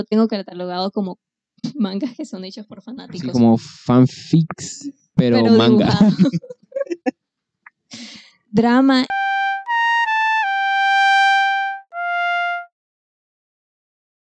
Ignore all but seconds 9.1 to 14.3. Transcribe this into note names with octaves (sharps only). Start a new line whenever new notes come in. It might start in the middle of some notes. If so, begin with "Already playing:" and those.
Already playing: G5
A#5
A5
G5
F5